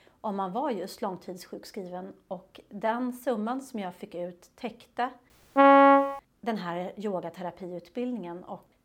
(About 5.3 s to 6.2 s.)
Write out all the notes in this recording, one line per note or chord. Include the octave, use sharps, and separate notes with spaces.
C#4